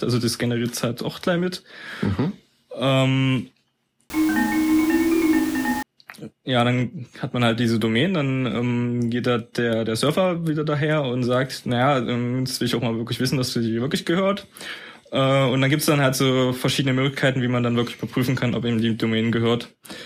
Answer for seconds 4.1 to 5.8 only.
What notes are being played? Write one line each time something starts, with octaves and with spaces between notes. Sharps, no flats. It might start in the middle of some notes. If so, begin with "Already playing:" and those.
D#4
A3
B3
D#4
D#4
E4
C4
E4
F#4
D#4
C4
C4
B3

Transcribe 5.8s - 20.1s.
ja, dann hat man halt diese Domain, dann ähm, geht da der, der Surfer wieder daher und sagt, naja, ähm, jetzt will ich auch mal wirklich wissen, dass die wirklich gehört. Äh, und dann gibt's dann halt so verschiedene Möglichkeiten, wie man dann wirklich überprüfen kann, ob ihm die Domain gehört.